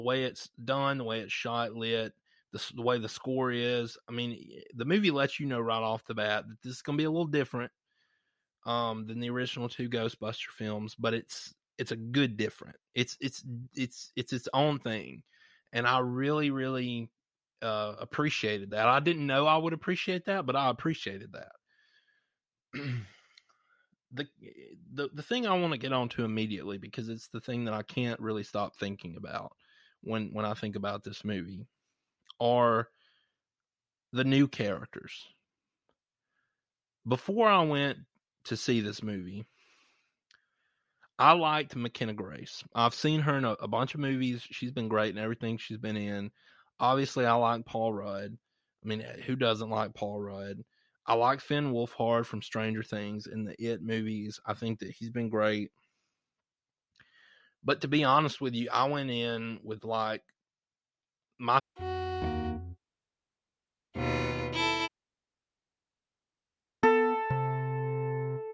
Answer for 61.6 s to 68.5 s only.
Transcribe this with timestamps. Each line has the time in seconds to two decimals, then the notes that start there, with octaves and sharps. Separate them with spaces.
61.79 F2 F#4
62.22 D#2 A3 A#3
63.95 D#2 B2 F4 B4
64.54 E4 A4
66.83 B3 A4
67.30 C3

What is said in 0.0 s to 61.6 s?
way it's done, the way it's shot, lit, the, the way the score is. I mean, the movie lets you know right off the bat that this is going to be a little different um, than the original two Ghostbuster films, but it's it's a good different. It's it's it's it's its own thing, and I really really uh, appreciated that. I didn't know I would appreciate that, but I appreciated that. the the the thing I want to get onto immediately because it's the thing that I can't really stop thinking about when when I think about this movie are the new characters. Before I went to see this movie, I liked McKenna Grace. I've seen her in a, a, bunch of movies. She's been great in everything she's been in. Obviously, I like Paul Rudd. I mean, who doesn't like Paul Rudd? I like Finn Wolfhard from Stranger Things in the It movies. I think that he's been great. But to be honest with you, I went in with like my